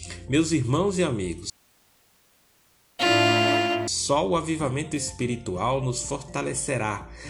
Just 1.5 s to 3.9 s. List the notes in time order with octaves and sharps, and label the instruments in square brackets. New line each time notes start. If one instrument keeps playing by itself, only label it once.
[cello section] A2 D4 E4 [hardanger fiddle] F4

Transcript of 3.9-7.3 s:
só o avivamento espiritual nos fortalecerá